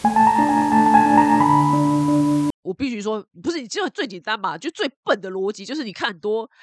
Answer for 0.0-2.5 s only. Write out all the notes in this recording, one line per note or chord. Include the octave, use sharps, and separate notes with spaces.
A3 G#5
A5
A#5
D4
G#5
A3 A5
A5
G#5
D4
A#5
D3 B5
D4
D4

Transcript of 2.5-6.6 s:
我必须说，不是你就最简单嘛？就最笨的逻辑就是，你看很多